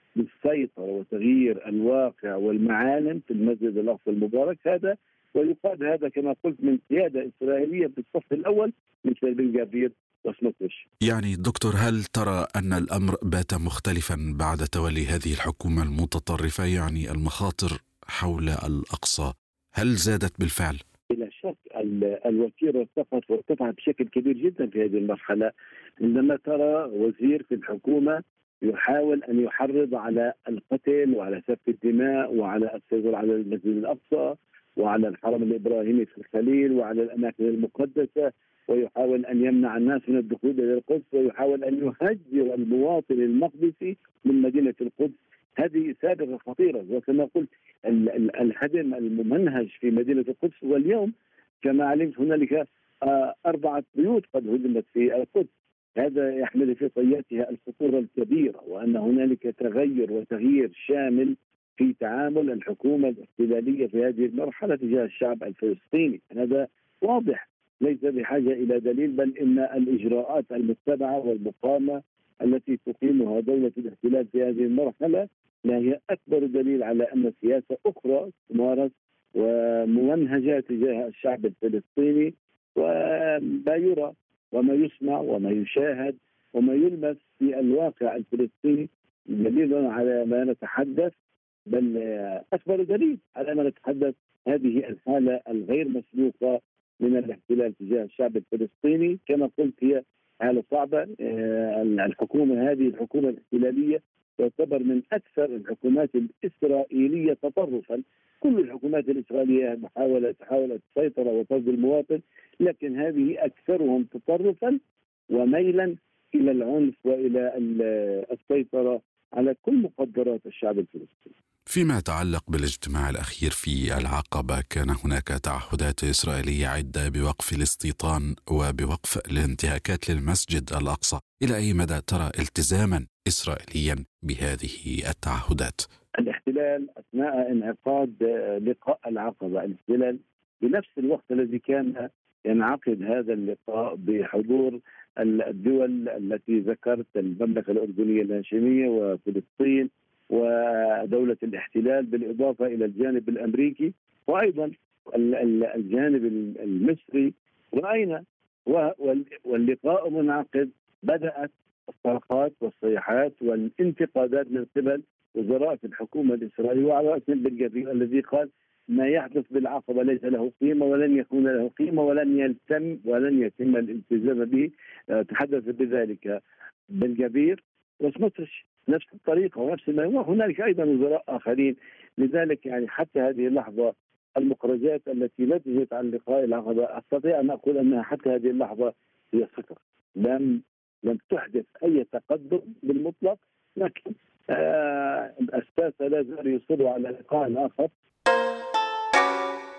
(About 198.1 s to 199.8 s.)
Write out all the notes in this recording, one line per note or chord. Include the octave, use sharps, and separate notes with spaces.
A#3 C5
A4
C#4 F#4 G4 B4